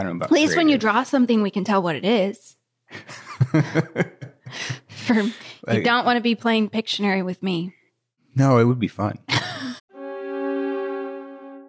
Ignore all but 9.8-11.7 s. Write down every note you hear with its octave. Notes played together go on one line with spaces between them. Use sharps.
C#4 G4